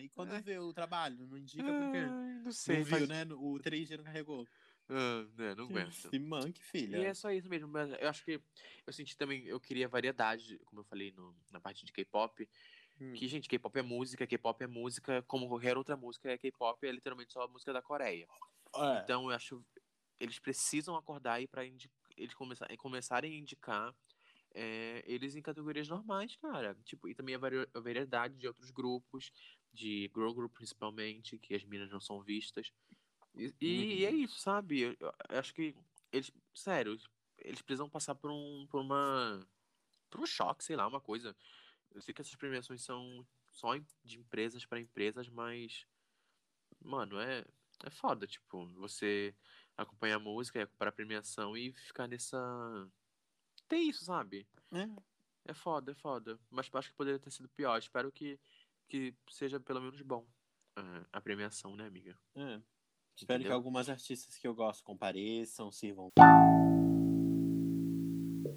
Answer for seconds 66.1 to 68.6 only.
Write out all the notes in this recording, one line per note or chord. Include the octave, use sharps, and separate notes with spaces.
A1 F#5 A5